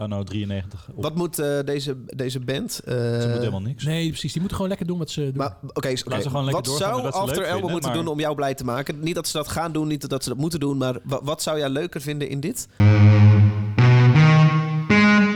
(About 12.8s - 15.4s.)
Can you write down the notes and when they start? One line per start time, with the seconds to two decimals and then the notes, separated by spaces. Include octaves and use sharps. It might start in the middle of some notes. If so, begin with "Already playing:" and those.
Already playing: G#2
13.78 B2
14.15 D#3
14.90 G#3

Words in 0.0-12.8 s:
anno 93. Of, Wat moet eh, deze, deze band? eh, ze moet helemaal niks. Nee, precies. Die moeten gewoon lekker doen wat ze doen. Maar oké, oké, Laat ze gewoon lekker wat zou wat After Elbow moeten maar- doen om jou blij te maken? Niet dat ze dat gaan doen, niet dat ze dat moeten doen, maar wa- wat zou jij leuker vinden in dit?